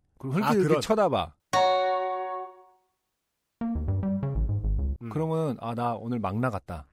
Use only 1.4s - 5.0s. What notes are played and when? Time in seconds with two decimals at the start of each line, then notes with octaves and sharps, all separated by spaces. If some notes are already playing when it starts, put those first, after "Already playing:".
1.53 F#4 C#5 A#5
3.61 A#3
3.75 D#2
3.88 G2
4.03 G3
4.23 C#3
4.35 A1
4.49 G#2
4.64 G#1
4.79 C#2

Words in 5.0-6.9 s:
음. 그러면 아 나 오늘 막 나갔다.